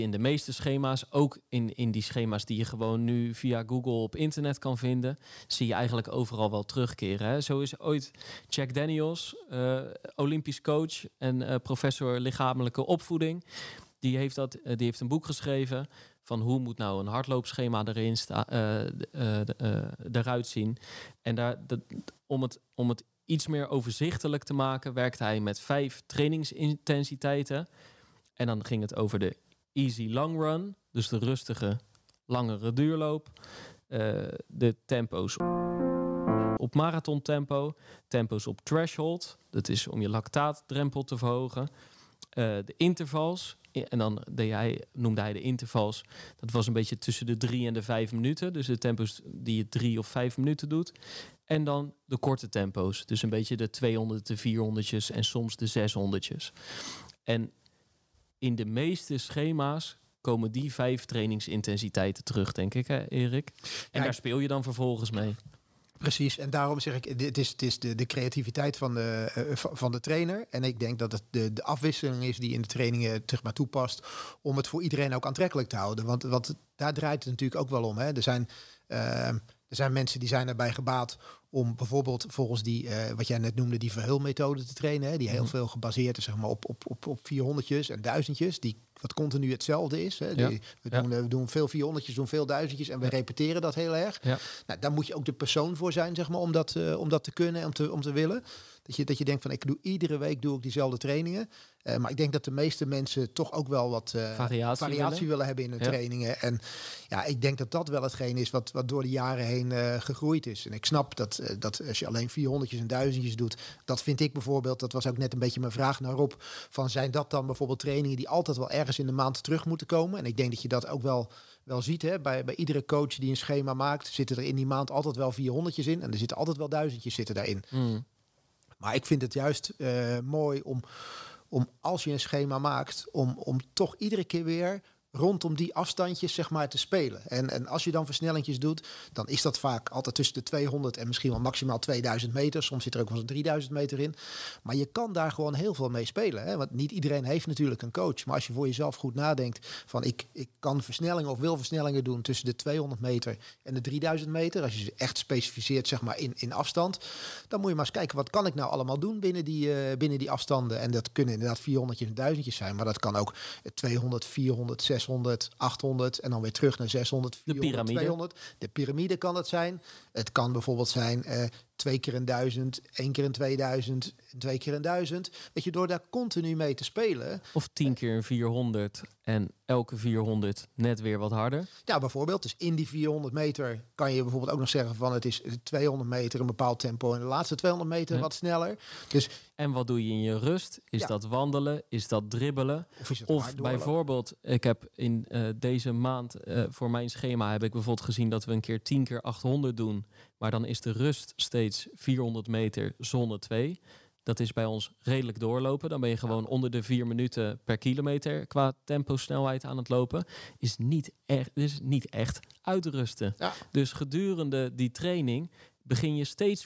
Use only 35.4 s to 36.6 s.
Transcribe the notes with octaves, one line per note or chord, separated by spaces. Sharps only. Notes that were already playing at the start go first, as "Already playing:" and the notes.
Already playing: A#2 F3 F4
C4
A2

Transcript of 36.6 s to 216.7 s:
op marathontempo, tempo's op threshold, dat is om je lactaatdrempel te verhogen. de intervals, en dan deed hij, noemde hij de intervals. Dat was een beetje tussen de drie en de vijf minuten. Dus de tempo's die je drie of vijf minuten doet. En dan de korte tempo's. Dus een beetje de 200, de 400 en soms de 600. En in de meeste schema's komen die vijf trainingsintensiteiten terug, denk ik, hè, Erik. En ja, daar speel je dan vervolgens mee. Precies, en daarom zeg ik, het is, is de, de creativiteit van de, uh, van de trainer. En ik denk dat het de, de afwisseling is die in de trainingen terug maar toepast. Om het voor iedereen ook aantrekkelijk te houden. Want, want daar draait het natuurlijk ook wel om. Hè. Er zijn uh, er zijn mensen die zijn erbij gebaat om bijvoorbeeld volgens die, uh, wat jij net noemde, die verhulmethode te trainen. Hè, die heel mhm. veel gebaseerd is zeg maar, op, op, op, op 400 en duizendjes. Die wat continu hetzelfde is. Hè. Ja. Die, we, doen, ja. we doen veel 400 doen veel duizendjes en we repeteren dat heel erg. Nou, daar moet je ook de persoon voor zijn, zeg maar, om dat, uh, om dat te kunnen, om te, om te willen. Dat je, dat je denkt van ik doe iedere week doe ik diezelfde trainingen. Uh, maar ik denk dat de meeste mensen toch ook wel wat uh, variatie, variatie willen. willen. hebben in hun ja. trainingen. En ja, ik denk dat dat wel hetgeen is wat, wat door de jaren heen uh, gegroeid is. En ik snap dat, dat als je alleen 400 en duizendjes doet, dat vind ik bijvoorbeeld, dat was ook net een beetje mijn vraag naar Rob, van zijn dat dan bijvoorbeeld trainingen die altijd wel ergens in de maand terug moeten komen? En ik denk dat je dat ook wel wel ziet. Hè? Bij, bij iedere coach die een schema maakt, zitten er in die maand altijd wel 400 in. En er zitten altijd wel duizendjes zitten daarin. Mm. Maar ik vind het juist uh, mooi om, om als je een schema maakt, om, om toch iedere keer weer rondom die afstandjes zeg maar te spelen. En, en als je dan versnellingjes doet, dan is dat vaak altijd tussen de 200 en misschien wel maximaal 2000 meter. Soms zit er ook wel eens 3000 meter in. Maar je kan daar gewoon heel veel mee spelen. Hè? Want niet iedereen heeft natuurlijk een coach. Maar als je voor jezelf goed nadenkt van ik, ik kan versnellingen of wil versnellingen doen tussen de 200 meter en de 3000 meter. Als je ze echt specificeert zeg maar in, in afstand. Dan moet je maar eens kijken wat kan ik nou allemaal doen binnen die, uh, binnen die afstanden. En dat kunnen inderdaad 400 en 1000 zijn. Maar dat kan ook 200, 400, 600, 800 en dan weer terug naar 600, 400, de piramide. 200. De piramide kan het zijn. Het kan bijvoorbeeld zijn uh, twee keer een duizend, één keer een 2000, twee keer een duizend. Weet je, door daar continu mee te spelen. Of tien keer een 400 en elke 400 net weer wat harder. Ja, bijvoorbeeld. Dus in die 400 meter kan je bijvoorbeeld ook nog zeggen van het is 200 meter een bepaald tempo en de laatste 200 meter wat sneller. Dus en wat doe je in je rust? Is dat wandelen? Is dat dribbelen? Of, of bijvoorbeeld, ik heb in uh, deze maand uh, voor mijn schema heb ik bijvoorbeeld gezien dat we een keer 10 keer 800 doen. Maar dan is de rust steeds 400 meter zone 2. Dat is bij ons redelijk doorlopen. Dan ben je gewoon onder de 4 minuten per kilometer qua tempo snelheid aan het lopen. Is niet echt, is niet echt uitrusten. Ja. Dus gedurende die training begin je steeds